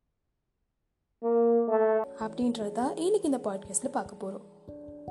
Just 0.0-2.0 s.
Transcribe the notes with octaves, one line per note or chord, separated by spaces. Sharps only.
A#3
A3